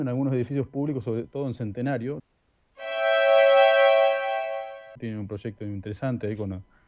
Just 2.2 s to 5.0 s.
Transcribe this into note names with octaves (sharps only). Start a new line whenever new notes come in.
C#5 E5 G5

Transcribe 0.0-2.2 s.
en algunos edificios públicos, sobre todo en Centenario.